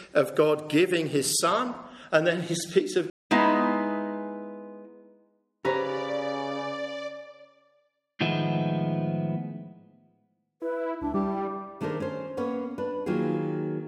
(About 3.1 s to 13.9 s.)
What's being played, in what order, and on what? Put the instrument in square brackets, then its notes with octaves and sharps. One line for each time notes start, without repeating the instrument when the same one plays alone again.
[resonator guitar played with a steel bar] G#3 B3 D#4 E4
[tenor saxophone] C#3 [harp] C#4 B4 A#5 [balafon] G4 C5 [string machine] D5
[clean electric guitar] A2 D#3 F3 G#3 B3 E4
[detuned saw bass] E4 [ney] B4
[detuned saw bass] C#2 [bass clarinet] D4 [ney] E4
[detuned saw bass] G3 [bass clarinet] G4
[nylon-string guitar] D#3 A3 D4 G#4 A#4 C5
C#4 C5
A#3 B3 C#4 C#5
D4 B4
D#3 F#3 A#3 F4 G#4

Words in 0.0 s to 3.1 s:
of God giving his Son, and then he speaks of